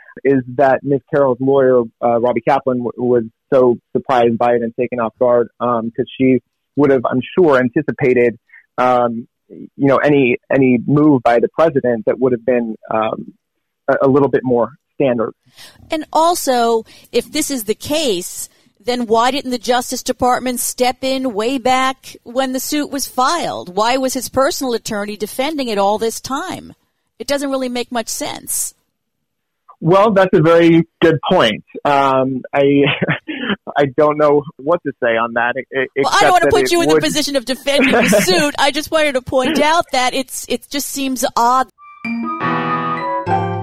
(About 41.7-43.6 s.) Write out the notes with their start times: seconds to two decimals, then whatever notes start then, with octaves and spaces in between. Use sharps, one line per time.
41.78 D6
42.05 A#3 A#5 D7
42.23 E4 D#6
42.40 D#2 B2 E3
42.97 F#4 C#5 B5 B6
43.26 G#2 F3 G4 G5 A#5